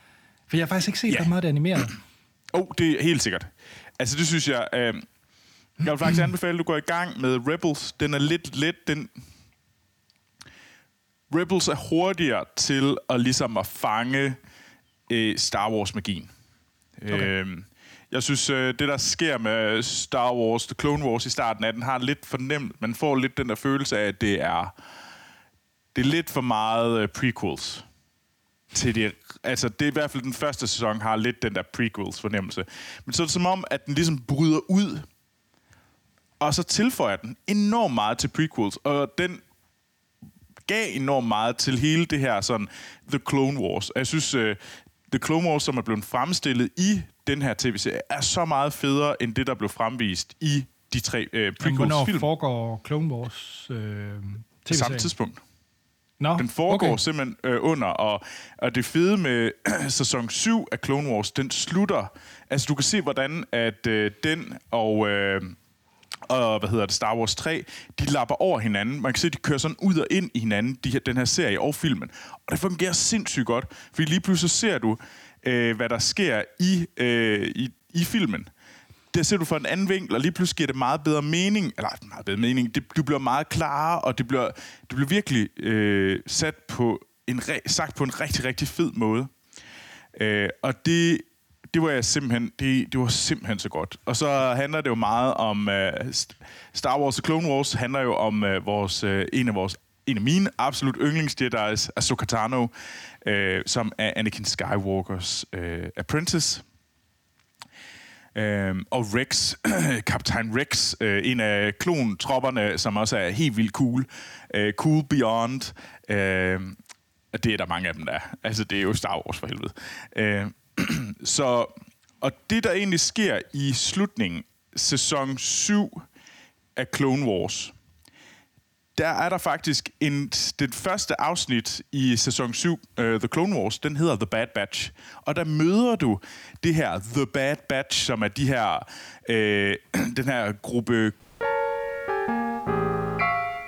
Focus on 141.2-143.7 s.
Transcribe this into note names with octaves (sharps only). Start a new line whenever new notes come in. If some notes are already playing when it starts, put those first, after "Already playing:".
A#4 C#5 A5
G4 A4 G#5
A#3 G#5
A1 G4 G#4
F5 C#6 E6 B6 C7 D7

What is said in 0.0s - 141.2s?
for jeg har faktisk ikke set Ja. ret meget det animeret. Oh, det er helt sikkert. Altså, det synes jeg... Øh, jeg vil faktisk anbefale, at du går i gang med Rebels. Den er lidt let. Den... Rebels er hurtigere til at ligesom at fange øh, Star Wars-magien. Okay. Øh, jeg synes, øh, det der sker med Star Wars, The Clone Wars i starten af den, har lidt fornemt, man får lidt den der følelse af, at det er, det er lidt for meget øh, prequels til det, altså det er i hvert fald den første sæson har lidt den der prequels fornemmelse. Men så er det som om, at den ligesom bryder ud, og så tilføjer den enormt meget til prequels, og den gav enormt meget til hele det her sådan The Clone Wars. Jeg synes, uh, The Clone Wars, som er blevet fremstillet i den her tv-serie, er så meget federe, end det, der blev fremvist i de tre uh, Men hvornår prequels-film. foregår Clone Wars øh, På samme tv-serien? tidspunkt. Nå, Den foregår okay. simpelthen øh, under, og, og det fede med sæson 7 af Clone Wars, den slutter. Altså, du kan se, hvordan at øh, den og... Øh, og hvad hedder det, Star Wars 3, de lapper over hinanden. Man kan se, at de kører sådan ud og ind i hinanden, de her, den her serie og filmen. Og det fungerer sindssygt godt, fordi lige pludselig ser du, øh, hvad der sker i, øh, i, i filmen. Der ser du fra en anden vinkel, og lige pludselig giver det meget bedre mening, eller meget bedre mening, det, du bliver meget klarere, og det bliver, det bliver virkelig øh, sat på en, sagt på en rigtig, rigtig fed måde. Øh, og det, det var jeg simpelthen, det, det var simpelthen så godt. Og så handler det jo meget om, uh, Star Wars og Clone Wars handler jo om uh, vores, uh, en af vores en af mine absolut yndlingsjedis, Ahsoka Tano, øh, som er Anakin Skywalkers øh, apprentice. Øh, og Rex, kaptajn Rex, øh, en af klontropperne, som også er helt vildt cool. Øh, cool Beyond. Øh, det er der mange af dem, der er. Altså, det er jo Star Wars for helvede. Øh, så, og det, der egentlig sker i slutningen, sæson 7 af Clone Wars, der er der faktisk en, den første afsnit i sæson 7, uh, øh, The Clone Wars, den hedder The Bad Batch. Og der møder du det her The Bad Batch, som er de her, uh, den her gruppe